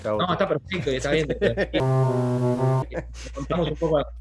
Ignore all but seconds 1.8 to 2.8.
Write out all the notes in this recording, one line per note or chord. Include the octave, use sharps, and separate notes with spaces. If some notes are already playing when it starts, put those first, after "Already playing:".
Already playing: C3
B2
B2
C3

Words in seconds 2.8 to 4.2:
contamos un poco